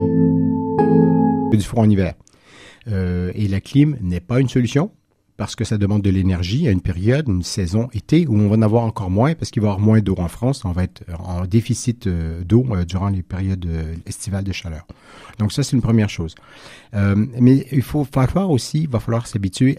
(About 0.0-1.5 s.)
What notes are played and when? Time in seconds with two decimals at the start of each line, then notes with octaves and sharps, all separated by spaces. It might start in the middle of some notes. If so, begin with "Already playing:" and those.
Already playing: G2 E3 A3 C4 A4 A5
0.78 G2 E3 A3 C4 G#4 G#5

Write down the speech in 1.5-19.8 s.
du froid en hiver? Euh, et la clim n'est pas une solution parce que ça demande de l'énergie à une période, une saison été, où on va en avoir encore moins parce qu'il va y avoir moins d'eau en France. On va être en déficit euh, d'eau euh, durant les périodes euh, estivales de chaleur. Donc ça, c'est une première chose. mais il faut falloir aussi, il va falloir s'habituer